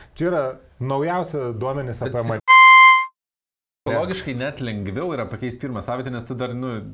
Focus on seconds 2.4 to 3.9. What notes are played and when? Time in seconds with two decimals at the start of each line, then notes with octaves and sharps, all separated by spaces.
2.49 C6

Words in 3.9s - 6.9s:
psichologiškai net lengviau yra pakeisti pirmą savaitę, nes tu dar, nu,